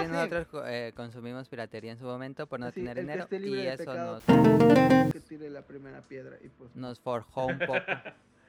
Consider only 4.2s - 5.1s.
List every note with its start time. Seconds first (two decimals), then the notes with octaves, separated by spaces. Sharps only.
4.28 F2 C3 D#3 A#3
4.44 A3
4.60 A#3
4.70 D4
4.76 C4
4.90 C4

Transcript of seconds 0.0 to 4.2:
nosotros eh, consumimos piratería en su momento por no tener dinero y de eso nos,